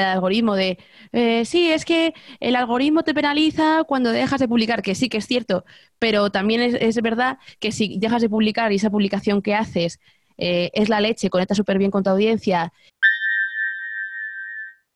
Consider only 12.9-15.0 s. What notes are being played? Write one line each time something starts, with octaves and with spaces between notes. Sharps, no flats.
G6 A6 A#6